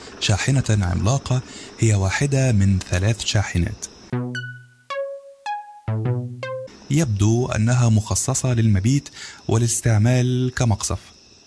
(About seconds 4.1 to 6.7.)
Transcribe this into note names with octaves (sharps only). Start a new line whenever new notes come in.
B2
F#6
C#5
G#5
A2
B2
C5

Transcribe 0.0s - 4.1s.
شاحنة عملاقة هي واحدة من ثلاث شاحنات.